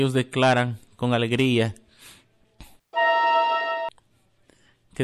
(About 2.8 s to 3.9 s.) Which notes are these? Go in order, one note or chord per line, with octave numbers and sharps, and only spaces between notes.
E5 A#5